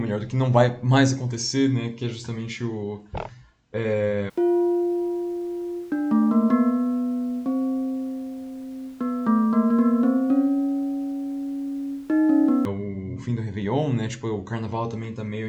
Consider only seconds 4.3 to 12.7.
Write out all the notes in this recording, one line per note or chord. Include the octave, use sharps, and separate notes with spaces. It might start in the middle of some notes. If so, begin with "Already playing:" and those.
F4
D4
A3
A#3
B3
C4
B3
A3
A#3
A#3
B3
C4
C#4
D#4
C#4
B3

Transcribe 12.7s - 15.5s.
o fim do Réveillon, né? Tipo, o Carnaval também tá meio